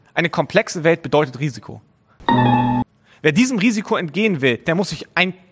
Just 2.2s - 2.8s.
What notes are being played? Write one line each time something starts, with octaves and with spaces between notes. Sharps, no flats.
B2 G#3 B3 A#5
A5
G#5
A5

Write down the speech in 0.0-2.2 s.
Eine komplexe Welt bedeutet Risiko.